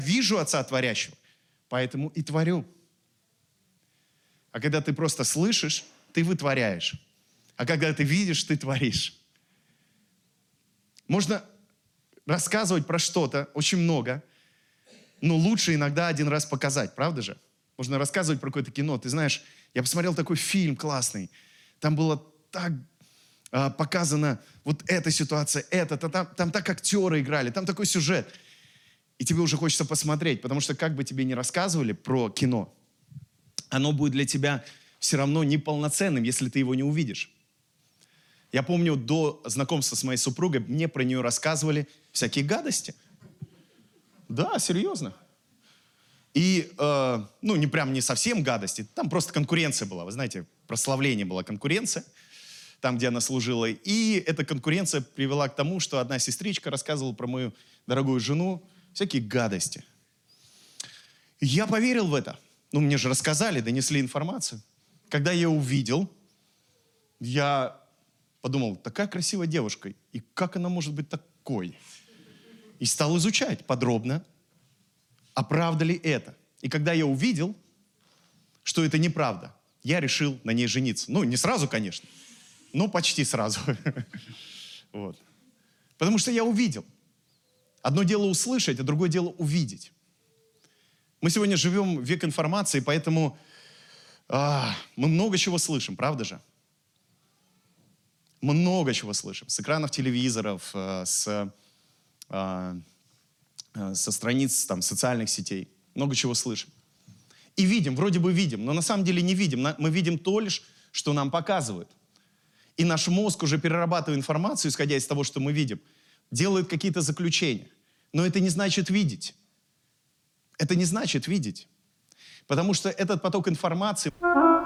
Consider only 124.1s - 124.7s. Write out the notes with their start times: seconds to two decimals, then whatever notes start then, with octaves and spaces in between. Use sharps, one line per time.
124.23 F4
124.35 C#4
124.41 E4